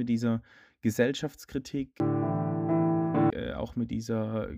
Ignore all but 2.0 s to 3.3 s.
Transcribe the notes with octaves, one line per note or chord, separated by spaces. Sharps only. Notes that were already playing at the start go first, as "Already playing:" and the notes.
Already playing: A2 D3 D4 G4
E3
E3
A2 D3